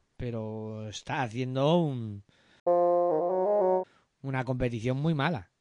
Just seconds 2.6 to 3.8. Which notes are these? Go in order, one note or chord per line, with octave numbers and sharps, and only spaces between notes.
F3
D#3
F3
F#3
G#3
F#3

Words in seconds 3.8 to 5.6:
una competición muy mala.